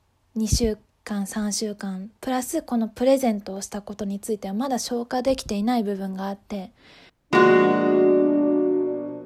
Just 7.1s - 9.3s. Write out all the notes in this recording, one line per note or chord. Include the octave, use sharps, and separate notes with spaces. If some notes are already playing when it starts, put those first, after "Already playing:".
B2 F3 G#3 A#3 D4 F#4